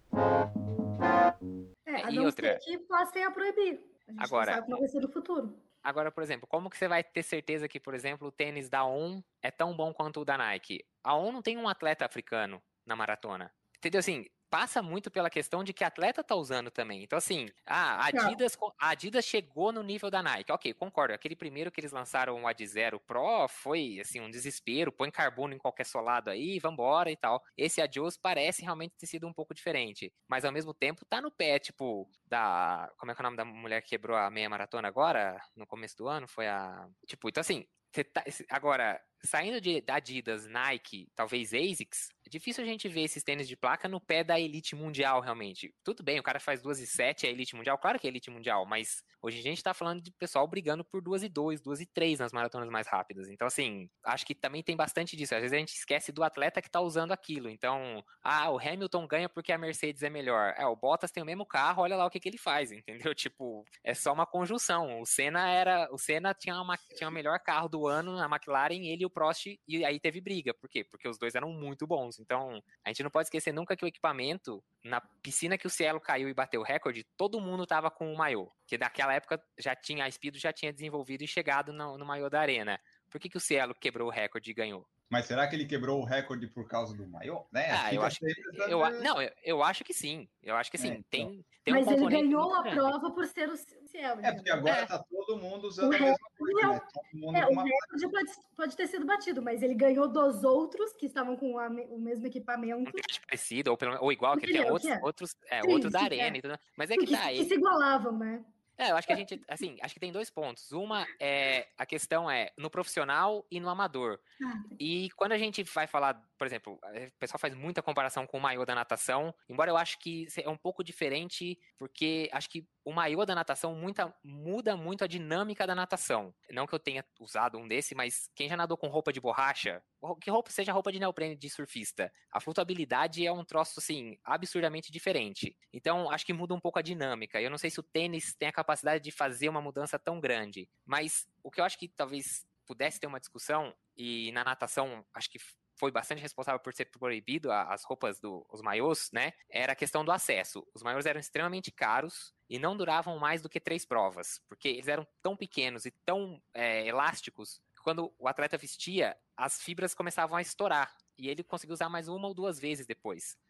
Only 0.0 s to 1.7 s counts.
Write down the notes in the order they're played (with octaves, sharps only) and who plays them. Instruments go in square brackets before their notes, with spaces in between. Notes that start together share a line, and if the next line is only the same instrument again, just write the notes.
[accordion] F2 C#3 F3 G#3 [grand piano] G#2
[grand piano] G#2
A2
G#2
[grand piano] F#2 [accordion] A2 F3 B3 F4
[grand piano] F#2